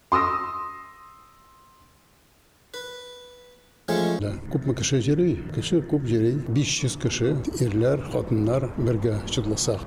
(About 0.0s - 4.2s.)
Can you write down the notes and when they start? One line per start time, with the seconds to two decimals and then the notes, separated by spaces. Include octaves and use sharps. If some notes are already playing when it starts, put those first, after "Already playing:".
0.12 C6 D#6 E6 A#6
2.74 B4
3.88 F3 G#3 A3 C#4 C#5